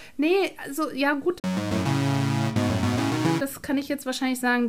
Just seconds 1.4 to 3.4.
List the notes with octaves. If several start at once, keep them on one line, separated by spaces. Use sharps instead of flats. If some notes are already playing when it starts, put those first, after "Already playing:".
F#2
G#2
F#2 A2
A2 C#3
G#2 B2
F#2 A2
G#2 B2
A2 C#3
B2 D#3
C#3 E3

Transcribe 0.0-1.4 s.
nee, also ja gut,